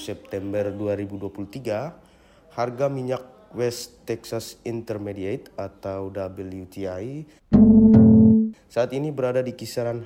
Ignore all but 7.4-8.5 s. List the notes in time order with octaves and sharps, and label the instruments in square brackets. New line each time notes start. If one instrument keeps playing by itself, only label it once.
[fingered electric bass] F#1 G#3 B3 [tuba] A3
[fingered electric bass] F#2 A2 C3